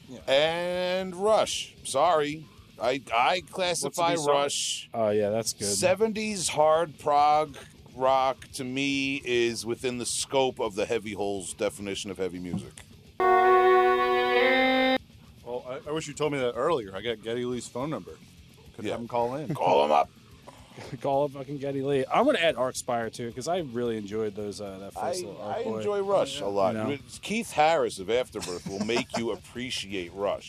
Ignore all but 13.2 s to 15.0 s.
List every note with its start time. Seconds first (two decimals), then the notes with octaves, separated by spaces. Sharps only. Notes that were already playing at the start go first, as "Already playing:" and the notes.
Already playing: A#3 F#4
13.44 B3
14.35 B3
14.41 C4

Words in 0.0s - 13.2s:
Yeah. And Rush. Sorry, I I classify What's the B song? Rush Oh yeah, that's good. seventies hard prog rock to me is within the scope of the heavy holes definition of heavy music.